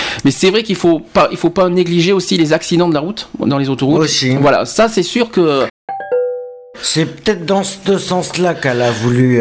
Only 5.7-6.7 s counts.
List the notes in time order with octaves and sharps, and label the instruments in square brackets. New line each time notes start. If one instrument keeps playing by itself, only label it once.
[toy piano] G5
D5
B4